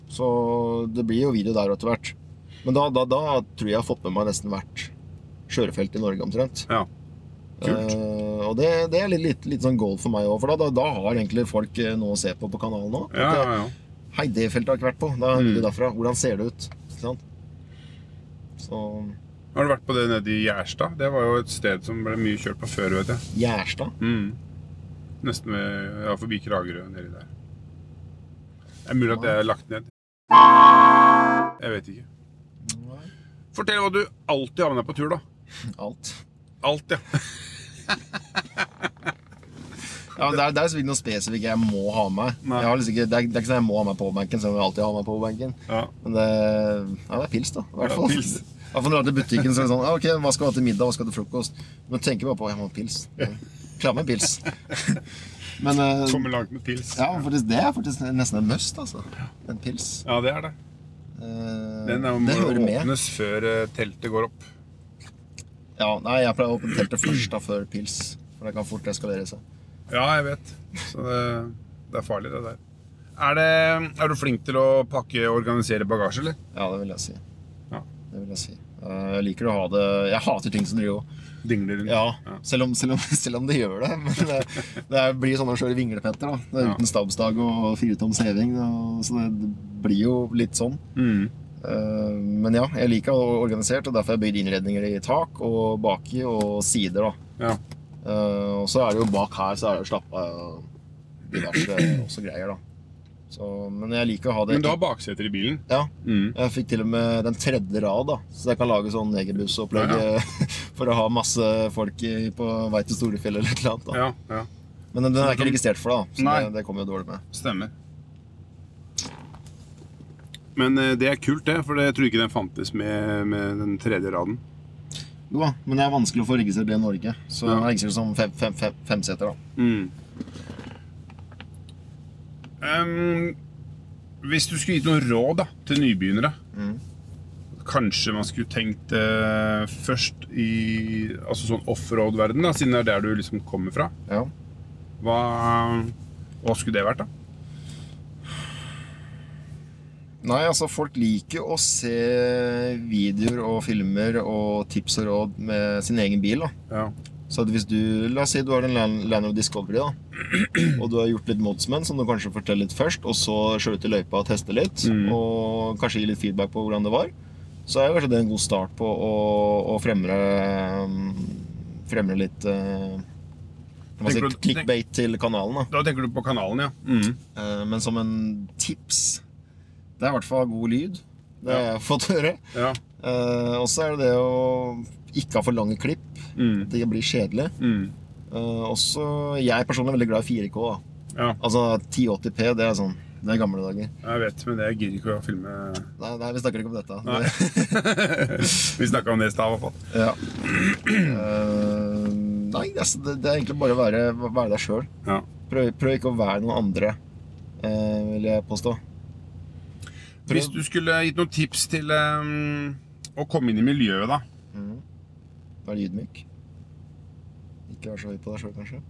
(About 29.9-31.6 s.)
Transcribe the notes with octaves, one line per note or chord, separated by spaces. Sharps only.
C3 A#3 E4 A5 C6 C#6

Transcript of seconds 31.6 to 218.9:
Jeg vet ikke. Fortell hva du alltid har med deg på tur, da. Alt. Alt, ja. Ja, det er, det er ikke noe spesifikt jeg må ha med. Nei. Jeg har liksom ikke, det, er, det er ikke sånn jeg må ha meg på benken, selv om jeg alltid har meg på benken. ja. Men det, ja, det er pils, da. I hvert Ja, fall. pils. Når du er til butikken, så er det sånn Ok, hva skal du ha til middag, hva skal du ha til frokost? Men tenker bare på jeg må ha pils. Klar med pils. Men eh, Kommer langt med pils. ja, faktisk, det er faktisk nesten en must, altså. En pils. Ja, det er det. Eh, Den er, det må med. åpnes før eh, teltet går opp. Ja, nei, jeg pleier å åpne teltet først, da, før pils. For det kan fort eskalere seg. Ja, jeg vet. Så det, det er farlig, det der. Er, det, er du flink til å pakke og organisere bagasje, eller? Ja, det vil jeg si. Ja. Det vil jeg si. Eh, Jeg liker å ha det Jeg hater ting som driver og Dingler rundt? Ja, Ja. Selv, om, selv, om, selv om det gjør det. Men det, det blir sånn å kjøre vinglepetter. da Det er Ja. Uten stabsdag og firetoms heving. Så det blir jo litt sånn. Mm. Eh, Men ja, jeg liker å det organisert, og derfor har jeg bygd innredninger i tak og baki og sider. da Ja. Eh, Og så er det jo bak her så er det jo slappa og diverse også greier. da så, Men jeg liker å ha det Men du har bakseter i bilen? Ja, Mm. jeg fikk til og med den tredje rad, da så jeg kan lage sånn negerbussopplegg Ja, for å ha masse folk på vei til Storefjell eller et eller annet. da Ja, ja. Men den, den er ikke registrert for, da så Nei. det, det kommer jo dårlig med. Stemmer. Men eh, det er kult, det, for jeg tror ikke den fantes med, med den tredje raden. Jo da, men det er vanskelig å få registrert det i Norge. Så Ja. den er registrert som fem, fem, fem, femseter. da Mm. Ehm, hvis du skulle gitt noen råd da, til nybegynnere Mm. Kanskje man skulle tenkt eh, først i altså sånn offroad-verden, siden det er der du liksom kommer fra. Ja. Hva, hva skulle det vært, da? Nei, altså folk liker å se videoer og filmer og tips og råd med sin egen bil. da Ja. Så at hvis du, La oss si du har en Land, of Discovery, da og du har gjort litt modsmenn, som du kanskje forteller litt først, og så kjøre ut i løypa og teste litt, Mm. og kanskje gi litt feedback på hvordan det var, så er kanskje det en god start på å, å fremre Fremre litt uh, Tenker du- clickbait til kanalen. da Da tenker du på kanalen, ja. Mm. Uh, Men som en tips Det er i hvert fall god lyd. Det har jeg fått høre. ja. Uh, Og så er det det å ikke ha for lange klipp. Mm. Det blir kjedelig. Mm. Uh, også, jeg personlig er veldig glad i 4K. da Ja, Altså 1080P, det er sånn Det er gamle dager. jeg vet, men det gidder ikke å filme Nei, nei, vi snakker ikke om dette. Vi snakka om det i stad, i hvert fall. ja. Uh, nei, altså, det, det er egentlig bare å være, være deg sjøl. Ja. Prøv, prøv ikke å være noen andre, uh, vil jeg påstå. Prøv- Hvis du skulle gitt noen tips til um, å komme inn i miljøet, da. Vær ydmyk. Ikke vær så høy på deg sjøl, kanskje.